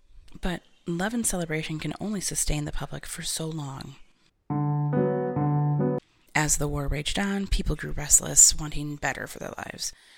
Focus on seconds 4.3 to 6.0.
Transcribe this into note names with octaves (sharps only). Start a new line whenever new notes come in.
D3
F#3 B3
D3
F#3 B3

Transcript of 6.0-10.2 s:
As the war raged on, people grew restless, wanting better for their lives.